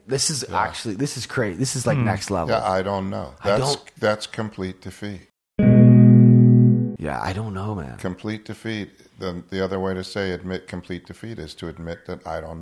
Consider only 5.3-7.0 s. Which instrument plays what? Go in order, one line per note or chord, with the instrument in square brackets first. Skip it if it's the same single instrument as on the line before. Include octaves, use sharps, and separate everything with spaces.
[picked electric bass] B2 G#3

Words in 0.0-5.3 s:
This is actually, this is crazy. This is like next level. Yeah, I don't know. I That's don't- that's complete defeat.